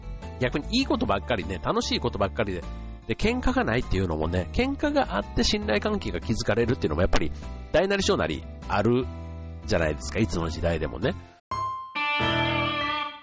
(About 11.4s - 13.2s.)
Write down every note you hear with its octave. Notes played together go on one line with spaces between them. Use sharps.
C6
D4
E1 E4 G7
B6